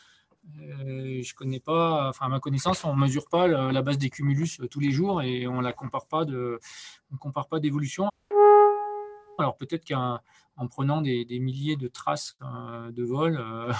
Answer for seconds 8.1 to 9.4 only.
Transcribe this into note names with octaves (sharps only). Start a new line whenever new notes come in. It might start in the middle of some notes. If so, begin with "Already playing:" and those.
G#4